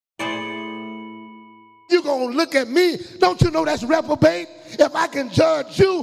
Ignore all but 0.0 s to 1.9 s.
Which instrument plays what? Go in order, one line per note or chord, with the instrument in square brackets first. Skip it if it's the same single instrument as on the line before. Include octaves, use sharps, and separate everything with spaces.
[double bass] A2 [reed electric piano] E4 [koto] G#4 C5 D5 [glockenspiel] B5 C#7 F#7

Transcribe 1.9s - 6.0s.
you're going to look at me. Don't you know that's reprobate? If I can judge you